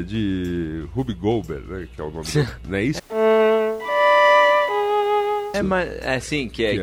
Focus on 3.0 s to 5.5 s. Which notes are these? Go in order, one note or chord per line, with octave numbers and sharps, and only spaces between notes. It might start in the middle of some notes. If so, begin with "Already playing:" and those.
A3
D5 B5
G#4